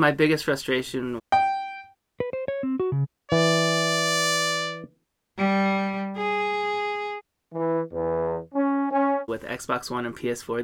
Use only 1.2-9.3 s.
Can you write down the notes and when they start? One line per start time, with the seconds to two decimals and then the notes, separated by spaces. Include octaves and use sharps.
1.32 G5
2.20 B4
2.33 C5
2.48 C#5
2.63 C4
2.80 F#4
2.92 C#3
3.32 E3 D5
5.38 G3
6.17 G#4
7.53 E3
7.92 E2
8.54 C#4
8.91 C#4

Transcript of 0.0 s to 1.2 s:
my biggest frustration